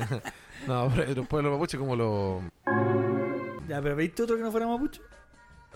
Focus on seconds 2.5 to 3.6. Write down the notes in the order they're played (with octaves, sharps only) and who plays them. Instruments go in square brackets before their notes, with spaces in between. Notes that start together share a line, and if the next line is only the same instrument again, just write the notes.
[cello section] A2 C3 F#4 [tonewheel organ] C#4 F4 C#5
[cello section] C5